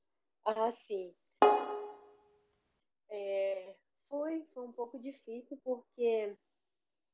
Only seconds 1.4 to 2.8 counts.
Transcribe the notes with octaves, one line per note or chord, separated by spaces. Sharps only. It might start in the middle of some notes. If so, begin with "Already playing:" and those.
G#4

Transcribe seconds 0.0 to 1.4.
Ah, sim.